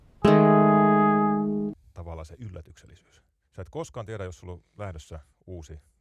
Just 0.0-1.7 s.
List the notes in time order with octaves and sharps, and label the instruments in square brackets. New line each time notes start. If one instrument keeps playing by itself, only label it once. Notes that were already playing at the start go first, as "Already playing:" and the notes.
[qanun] D#3 A3 [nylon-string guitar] G#3 [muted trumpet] G#4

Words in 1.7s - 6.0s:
tavallaan se yllätyksellisyys. Sä et koskaan tiedä, jos sulla on lähdössä uusi